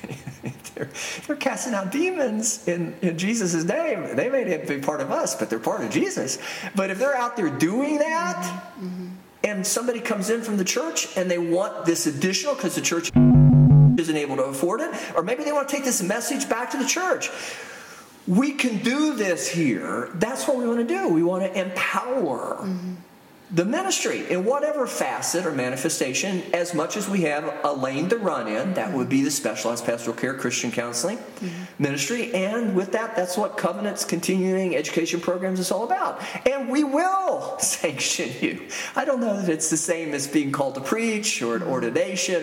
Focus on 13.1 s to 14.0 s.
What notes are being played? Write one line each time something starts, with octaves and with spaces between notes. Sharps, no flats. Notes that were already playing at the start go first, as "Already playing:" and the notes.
D3 B3
D3
D3
D3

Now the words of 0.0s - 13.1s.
they're, they're casting out demons in, in Jesus' name. They may not be part of us, but they're part of Jesus. But if they're out there doing that, and somebody comes in from the church and they want this additional because the church